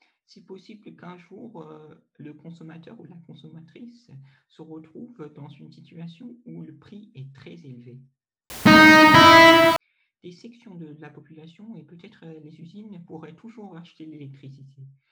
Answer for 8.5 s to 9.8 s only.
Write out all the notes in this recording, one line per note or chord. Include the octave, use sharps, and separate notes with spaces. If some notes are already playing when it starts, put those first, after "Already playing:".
D#4
E4